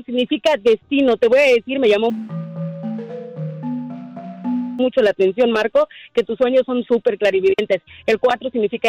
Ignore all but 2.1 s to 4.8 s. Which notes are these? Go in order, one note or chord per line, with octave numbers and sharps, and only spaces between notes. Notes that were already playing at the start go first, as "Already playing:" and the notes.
Already playing: A3
E3
E3
A3
A#4
F#3 B4
D#3
B3
F#3
F#3
B3